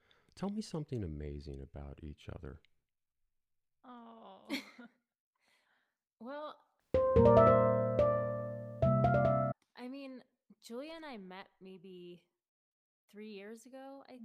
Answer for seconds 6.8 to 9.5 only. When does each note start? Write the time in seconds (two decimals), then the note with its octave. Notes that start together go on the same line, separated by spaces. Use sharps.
6.94 C5
7.16 A#2 G3 A#3 A#4
7.25 D5
7.37 E5
7.47 C5
7.99 D5
8.82 C3 G3 A#3 E5
9.04 F5
9.14 D5
9.25 E5